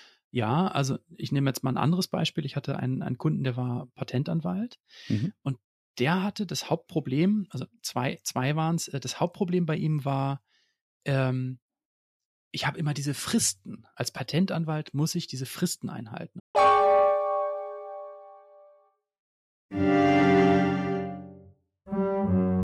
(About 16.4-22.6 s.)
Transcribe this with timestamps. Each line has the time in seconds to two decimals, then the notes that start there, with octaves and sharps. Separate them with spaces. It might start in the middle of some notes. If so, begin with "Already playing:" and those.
16.55 G#4 D5 G5 C#6
19.74 F#2 C#3 D4 G4 F5
21.90 G3
22.27 F#2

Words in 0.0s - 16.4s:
ja, also ich nehme jetzt mal ein anderes Beispiel. Ich hatte einen, einen Kunden, der war Patentanwalt mhm. und der hatte das Hauptproblem, also zwei, zwei waren es, äh, das Hauptproblem bei ihm war, ähm, ich habe immer diese Fristen. Als Patentanwalt muss ich diese Fristen einhalten.